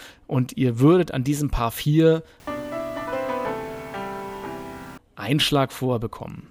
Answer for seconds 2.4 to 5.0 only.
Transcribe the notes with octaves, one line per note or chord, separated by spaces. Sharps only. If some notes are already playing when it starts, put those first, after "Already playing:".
C2 B2 D4 D5
E4 E5
D4 D5
B4
C4 C5
B3 B4
D2 C3 E3 A3 A4
G3 G4
E2 C3 E3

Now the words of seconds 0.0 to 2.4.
und ihr würdet an diesem Paar 4